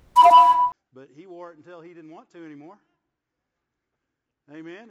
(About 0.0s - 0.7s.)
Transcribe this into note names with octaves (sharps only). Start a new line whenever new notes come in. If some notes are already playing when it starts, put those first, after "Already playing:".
B5
F5
B5